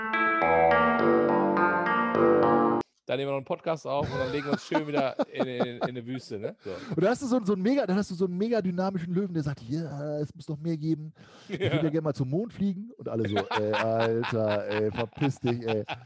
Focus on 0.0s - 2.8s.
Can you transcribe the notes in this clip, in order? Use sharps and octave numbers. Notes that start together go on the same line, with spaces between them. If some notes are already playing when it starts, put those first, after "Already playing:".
Already playing: A3
E4
E2
A#3
G1
G2
F3
A#3
G1
A#2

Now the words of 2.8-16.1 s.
Dann nehmen wir noch einen Podcast auf und dann legen wir uns schön wieder in, in, in eine Wüste. Ne? So. Und da hast du so, so einen mega, dann hast du so einen mega dynamischen Löwen, der sagt, ja, es muss noch mehr geben. Ich würde ja gerne mal zum Mond fliegen. Und alle so, ey, Alter, ey, verpiss dich, ey,